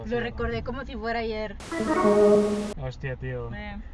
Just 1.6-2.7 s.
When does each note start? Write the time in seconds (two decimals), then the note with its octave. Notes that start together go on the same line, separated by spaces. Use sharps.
1.72 E4
1.80 A3
1.88 D#4
1.96 F#4
2.04 G#3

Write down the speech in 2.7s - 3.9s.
Hostia, tío. Eh,